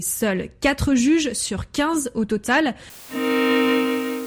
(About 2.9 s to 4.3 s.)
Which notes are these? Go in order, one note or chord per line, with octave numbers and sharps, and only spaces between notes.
C4 D#4 A#4